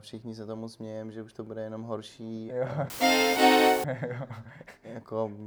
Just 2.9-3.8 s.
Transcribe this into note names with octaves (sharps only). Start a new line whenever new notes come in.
C4 D#4 A4 F5
C4 D#4 F#4 A4 F#5